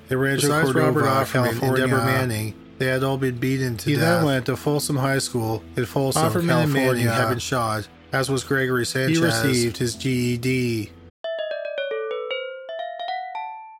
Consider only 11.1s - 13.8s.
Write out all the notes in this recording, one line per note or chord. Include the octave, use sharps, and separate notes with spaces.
E5
D#5
D5
D5
C#5
A4
B4
C5
E5
F5
F5
F#5
A5